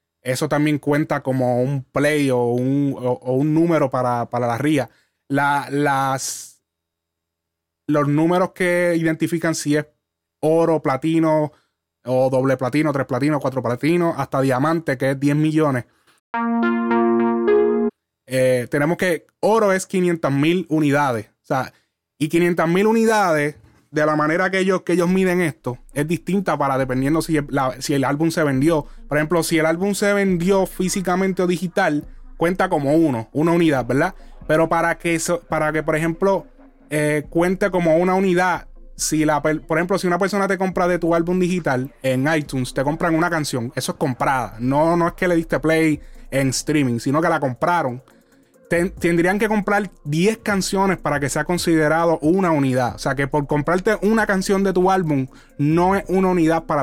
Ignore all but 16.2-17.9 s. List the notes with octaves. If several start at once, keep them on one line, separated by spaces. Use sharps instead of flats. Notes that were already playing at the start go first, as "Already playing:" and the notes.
A#3
F4
A#3
A#3
G#4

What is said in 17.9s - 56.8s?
Eh, tenemos que oro es 500 mil unidades. O sea, y 500 mil unidades de la manera que ellos, que ellos miden esto es distinta para dependiendo si, si el álbum se vendió. Por ejemplo, si el álbum se vendió físicamente o digital, cuenta como uno, una unidad, ¿verdad? Pero para que, eso, para que por ejemplo, eh, cuente como una unidad, si la, por ejemplo, si una persona te compra de tu álbum digital en iTunes, te compran una canción, eso es comprada. No, no es que le diste play en streaming, sino que la compraron tendrían que comprar 10 canciones para que sea considerado una unidad. O sea que por comprarte una canción de tu álbum no es una unidad para